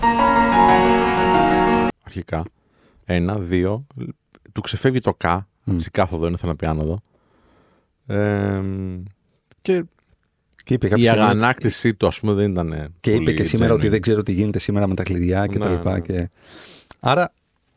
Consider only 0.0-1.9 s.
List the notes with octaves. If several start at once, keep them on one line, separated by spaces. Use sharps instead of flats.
A#3 A#5
C#4 B5
A#3 A#5
F#3 G#5
F#3 F#5
A#3
A#3
F#3
D#3 F5
F#3
A#3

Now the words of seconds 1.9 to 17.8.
αρχικά. Ένα, δύο. Του ξεφεύγει το κα. Μμ. Mm. Κάθοδο είναι, θέλω να πει άνοδο. Ε, και Και είπε, η κάποια στιγμή- αγανάκτησή του, ας πούμε, δεν ήταν. και είπε πολύ και σήμερα genuine. ότι δεν ξέρω τι γίνεται σήμερα με τα κλειδιά και Ναι, τα λοιπά. ναι. Και... Άρα,